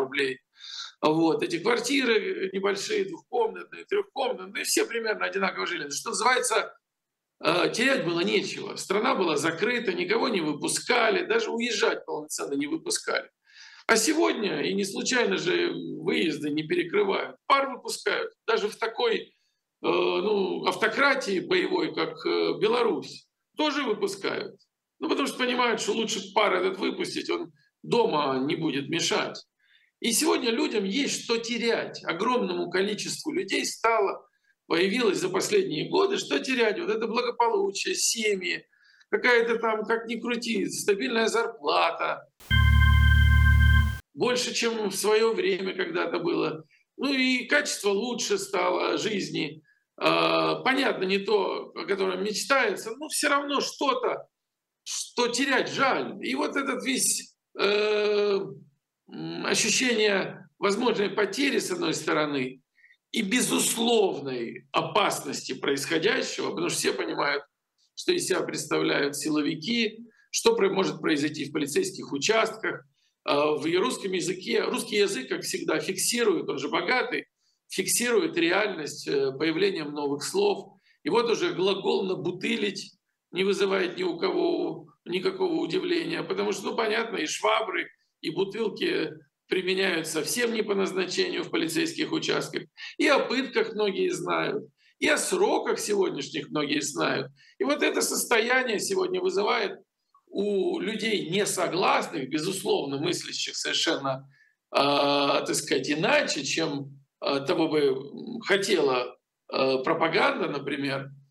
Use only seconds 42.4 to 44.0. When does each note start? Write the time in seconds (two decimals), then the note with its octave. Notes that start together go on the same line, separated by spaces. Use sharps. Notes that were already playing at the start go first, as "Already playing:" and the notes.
42.51 D2 A2 C6 G6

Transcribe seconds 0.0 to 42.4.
рублей, вот. Эти квартиры небольшие, двухкомнатные, трехкомнатные, все примерно одинаково жили. Что называется, э, терять было нечего. Страна была закрыта, никого не выпускали, даже уезжать полноценно не выпускали. А сегодня, и не случайно же выезды не перекрывают, пар выпускают. Даже в такой э, ну, автократии боевой, как э, Беларусь, тоже выпускают. Ну, потому что понимают, что лучше пар этот выпустить, он дома не будет мешать. И сегодня людям есть что терять. Огромному количеству людей стало, появилось за последние годы, что терять. Вот это благополучие, семьи, какая-то там, как ни крути, стабильная зарплата,